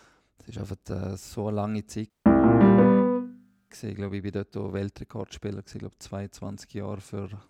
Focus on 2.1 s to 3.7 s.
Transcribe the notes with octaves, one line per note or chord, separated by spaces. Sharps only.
C2
A#2
G3
B3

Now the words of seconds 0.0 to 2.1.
es war einfach äh, so eine lange Zeit.